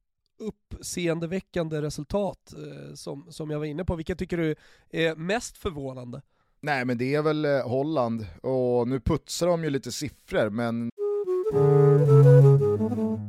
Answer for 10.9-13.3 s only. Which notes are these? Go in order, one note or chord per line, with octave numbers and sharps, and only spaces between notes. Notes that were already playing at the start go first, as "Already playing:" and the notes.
G#4
F#4
A4
D3 G#4
B4
C#3 A4
B4
G#4
G#2 G#4
A3
B3
A3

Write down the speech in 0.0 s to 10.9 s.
uppseendeväckande resultat som, som jag var inne på. Vilka tycker du är mest förvånande? Nej men det är väl eh, Holland, och nu putsar de ju lite siffror, men